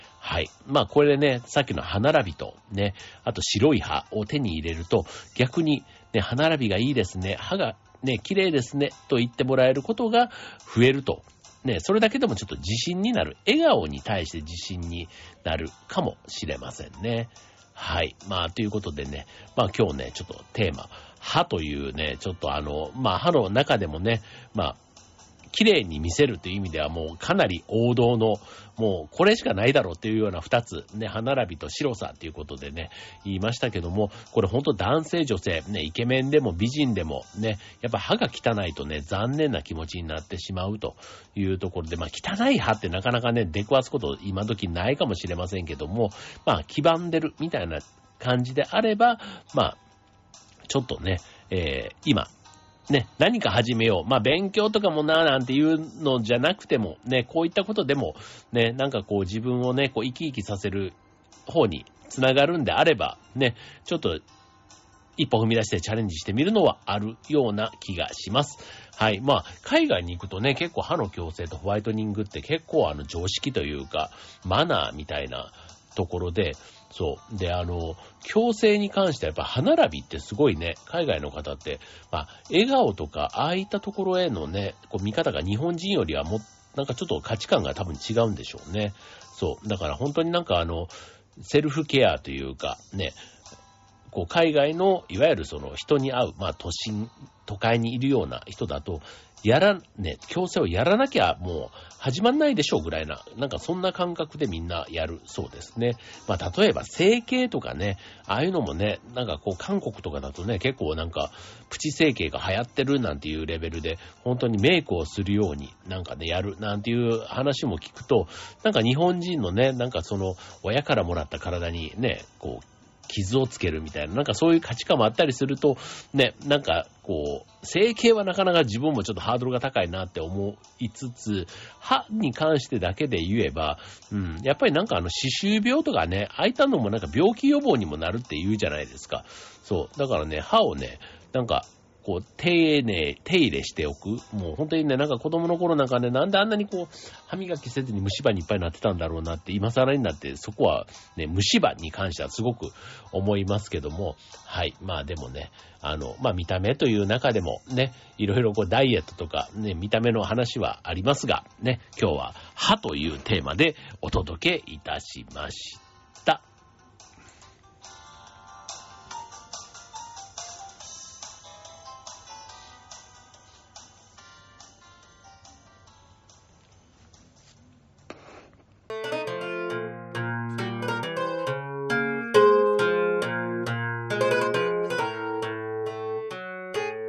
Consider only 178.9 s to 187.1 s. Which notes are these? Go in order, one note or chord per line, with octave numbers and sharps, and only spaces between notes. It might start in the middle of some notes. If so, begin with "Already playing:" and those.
Already playing: A3
D4
D#4
F3
F4
A#2
A#2
G3 F#4
B4
A#4
E3
C5
C#3
A#3
G#3 C5
F3
A#2
A#2
G#3
C5
B4
C5
F3 B4
B4
A2 A#4
A2
A3
F#3
A2 G#4